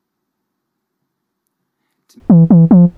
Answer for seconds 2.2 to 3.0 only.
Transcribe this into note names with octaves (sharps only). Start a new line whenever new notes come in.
E3
E3
F3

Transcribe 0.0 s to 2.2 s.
To